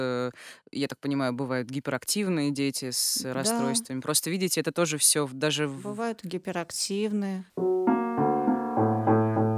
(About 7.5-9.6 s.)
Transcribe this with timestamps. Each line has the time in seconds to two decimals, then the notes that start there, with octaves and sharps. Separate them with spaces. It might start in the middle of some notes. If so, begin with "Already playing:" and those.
7.57 F#3
7.87 A#3
8.17 D2
8.47 A#3
8.77 A2
9.07 A2
9.36 A2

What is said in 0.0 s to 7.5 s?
э, я так понимаю, бывают гиперактивные дети с да. расстройствами. Просто видите, это тоже все даже... Бывают гиперактивные.